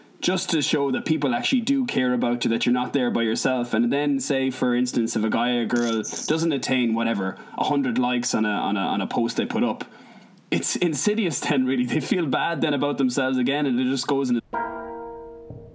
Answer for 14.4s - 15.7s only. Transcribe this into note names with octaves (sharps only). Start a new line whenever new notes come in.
A#3 E4 A#4 G5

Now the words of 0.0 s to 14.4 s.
just to show that people actually do care about you, that you're not there by yourself. And then say, for instance, if a guy or girl doesn't attain whatever hundred likes on a on a on a post they put up, it's insidious. Then really, they feel bad then about themselves again, and it just goes in a